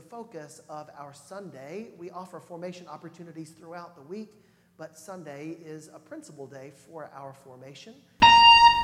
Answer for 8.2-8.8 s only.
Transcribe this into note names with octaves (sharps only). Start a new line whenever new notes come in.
A#5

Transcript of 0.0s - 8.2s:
a focus of our Sunday. We offer formation opportunities throughout the week, but Sunday is a principal day for our formation.